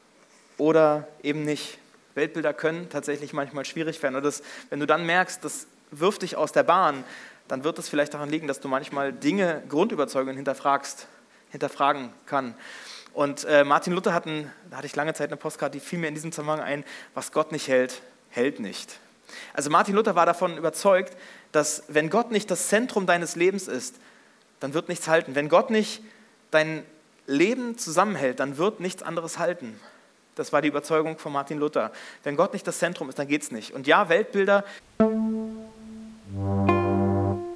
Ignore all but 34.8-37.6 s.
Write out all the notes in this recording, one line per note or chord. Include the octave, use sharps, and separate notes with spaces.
A3
G2
F4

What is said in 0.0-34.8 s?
oder eben nicht. Weltbilder können tatsächlich manchmal schwierig werden. Und das, wenn du dann merkst, das wirft dich aus der Bahn, dann wird es vielleicht daran liegen, dass du manchmal Dinge, Grundüberzeugungen hinterfragst hinterfragen kann. Und äh, Martin Luther hat, ein, da hatte ich lange Zeit eine Postkarte, die fiel mir in diesem Zusammenhang ein, was Gott nicht hält, hält nicht. Also Martin Luther war davon überzeugt, dass wenn Gott nicht das Zentrum deines Lebens ist, dann wird nichts halten. Wenn Gott nicht dein Leben zusammenhält, dann wird nichts anderes halten. Das war die Überzeugung von Martin Luther. Wenn Gott nicht das Zentrum ist, dann geht es nicht. Und ja, Weltbilder,